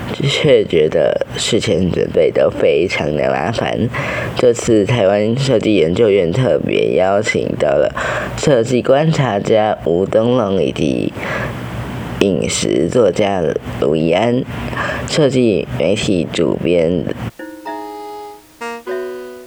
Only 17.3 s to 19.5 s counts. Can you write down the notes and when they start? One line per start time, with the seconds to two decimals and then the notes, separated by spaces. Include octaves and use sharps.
17.39 D#4 E4 C5
17.66 D#4 G#4 E5 A#5
18.61 A#3
18.87 B3 F#4 C#5 E5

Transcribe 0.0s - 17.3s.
却觉得事前准备都非常的麻烦。这次台湾设计研究院特别邀请到了设计观察家吴东龙以及饮食作家卢怡安、设计媒体主编